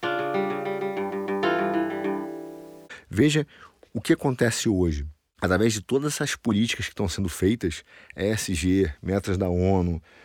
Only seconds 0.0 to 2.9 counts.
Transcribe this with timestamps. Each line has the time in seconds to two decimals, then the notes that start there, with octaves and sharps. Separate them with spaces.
0.03 C#3 D4 F4
0.19 C#3
0.34 G3
0.50 C#3
0.65 G3
0.81 G3
0.97 G2
1.12 G2
1.28 G2
1.43 E3 F4 A4
1.59 G2
1.74 E3
1.90 G3
2.04 G2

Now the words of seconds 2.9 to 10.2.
Veja o que acontece hoje. Através de todas essas políticas que estão sendo feitas, ESG, metas da ONU,